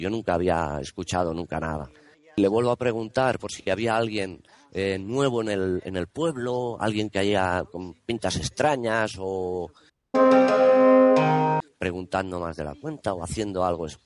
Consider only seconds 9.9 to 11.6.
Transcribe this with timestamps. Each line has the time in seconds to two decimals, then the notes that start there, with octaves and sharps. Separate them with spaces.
10.14 G#3 C4
10.31 G3
10.48 G#3 C4
11.16 D#3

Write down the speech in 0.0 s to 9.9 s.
yo nunca había escuchado nunca nada. Le vuelvo a preguntar por si había alguien eh, nuevo en el, en el pueblo, alguien que haya con pintas extrañas o